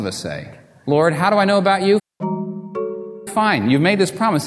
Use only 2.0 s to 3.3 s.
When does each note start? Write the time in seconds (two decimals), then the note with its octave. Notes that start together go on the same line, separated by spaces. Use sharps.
2.20 E3 G3 G#3 F#4 A#5
2.75 F#4 A4 C#5 C#6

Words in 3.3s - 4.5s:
Fine. You've made this promise.